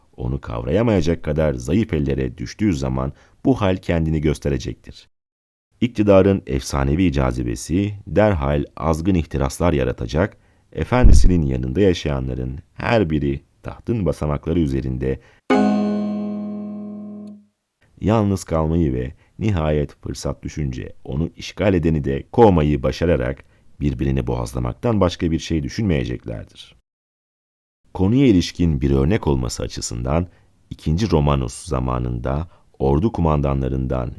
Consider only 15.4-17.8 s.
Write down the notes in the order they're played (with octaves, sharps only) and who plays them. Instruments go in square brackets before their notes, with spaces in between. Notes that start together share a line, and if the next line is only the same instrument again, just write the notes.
[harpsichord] E2 G#2 [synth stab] C4 G#4 F#5